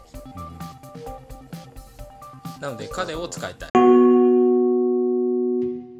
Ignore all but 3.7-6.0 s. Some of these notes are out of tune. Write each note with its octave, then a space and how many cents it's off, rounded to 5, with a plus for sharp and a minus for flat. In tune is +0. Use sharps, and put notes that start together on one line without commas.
B3 +0 F#4 -10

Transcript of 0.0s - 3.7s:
なので彼を使いたい。